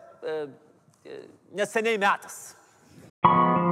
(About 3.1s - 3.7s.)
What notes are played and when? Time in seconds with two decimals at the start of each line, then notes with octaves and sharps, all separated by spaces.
3.24 F3 G#3 B3 B5 C#6
3.56 F3